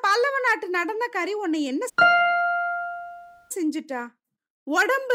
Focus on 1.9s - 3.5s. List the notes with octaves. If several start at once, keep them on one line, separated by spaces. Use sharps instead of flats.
F5 F6